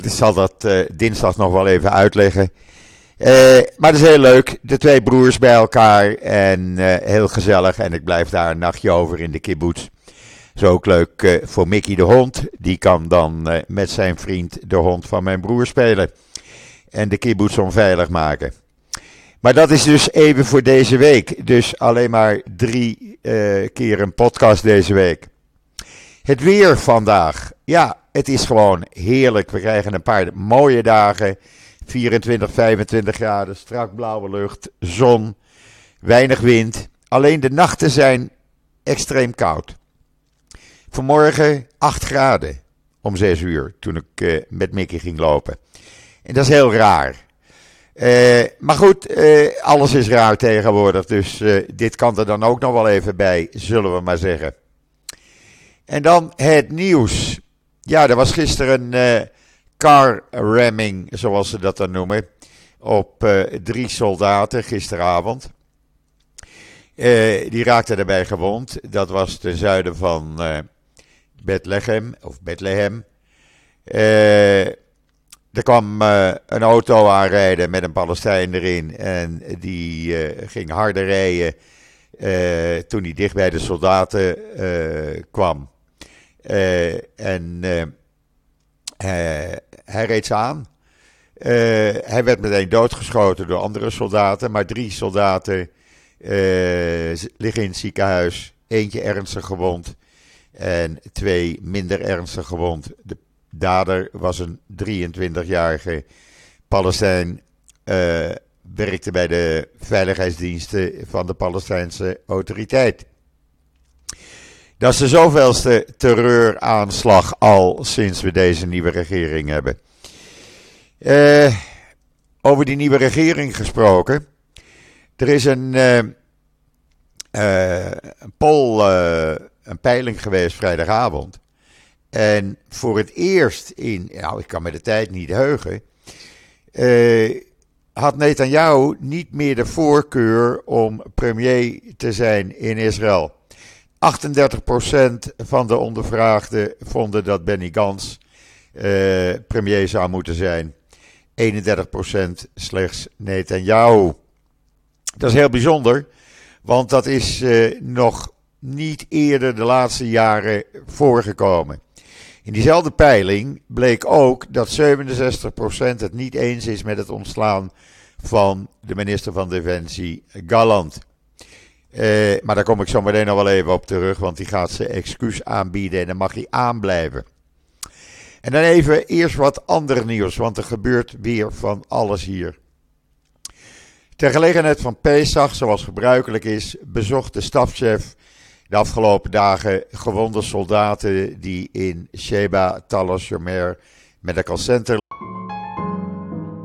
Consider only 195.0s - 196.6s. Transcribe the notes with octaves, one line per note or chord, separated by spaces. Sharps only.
C#6
A2 F#3 C6
C6
G#5
A5
F#2 E3 G#3 C6
G#2 E3 G#3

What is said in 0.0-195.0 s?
zal dat dinsdag nog wel even uitleggen. Maar het is heel leuk, de twee broers bij elkaar en heel gezellig. En ik blijf daar een nachtje over in de kibbutz. Is ook leuk voor Mickey de hond. Die kan dan met zijn vriend de hond van mijn broer spelen. En de kibbutz onveilig maken. Maar dat is dus even voor deze week. Dus alleen maar drie eh, keer een podcast deze week. Het weer vandaag. Ja, het is gewoon heerlijk. We krijgen een paar mooie dagen. 24, 25 graden, strak blauwe lucht, zon, weinig wind. Alleen de nachten zijn extreem koud. Vanmorgen 8 graden om 6 uur toen ik eh, met Mickey ging lopen. En dat is heel raar. Eh, maar goed, eh, alles is raar tegenwoordig, dus eh, dit kan er dan ook nog wel even bij, zullen we maar zeggen. En dan het nieuws. Ja, er was gisteren een car ramming, zoals ze dat dan noemen, op drie soldaten gisteravond. Die raakten daarbij gewond. Dat was ten zuiden van eh Bethlehem, of Bethlehem. Eh, er kwam eh, een auto aanrijden met een Palestijn erin. En die eh, ging harder rijden eh, toen hij dicht bij de soldaten kwam. En hij reed ze aan. Hij werd meteen doodgeschoten door andere soldaten. Maar drie soldaten liggen in het ziekenhuis. Eentje ernstig gewond. En twee minder ernstig gewond. De dader was een 23-jarige Palestijn. eh, werkte bij de veiligheidsdiensten van de Palestijnse autoriteit. Dat is de zoveelste terreuraanslag al sinds we deze nieuwe regering hebben. Uh, over die nieuwe regering gesproken. Er is een, uh, een poll, een peiling geweest vrijdagavond. En voor het eerst in, nou ik kan me de tijd niet heugen, had Netanyahu niet meer de voorkeur om premier te zijn in Israël. 38% van de ondervraagden vonden dat Benny Gans uh, premier zou moeten zijn. 31% slechts Netanyahu. Dat is heel bijzonder, want dat is uh, nog niet eerder de laatste jaren voorgekomen. In diezelfde peiling bleek ook dat 67% het niet eens is met het ontslaan van de minister van Defensie Galland. Uh, maar daar kom ik zo meteen nog wel even op terug, want die gaat zijn excuus aanbieden en dan mag hij aanblijven. En dan even eerst wat ander nieuws, want er gebeurt weer van alles hier. Ter gelegenheid van Pesach, zoals gebruikelijk is, bezocht de stafchef de afgelopen dagen gewonde soldaten die in Sheba, Talos, Shomer Medical Center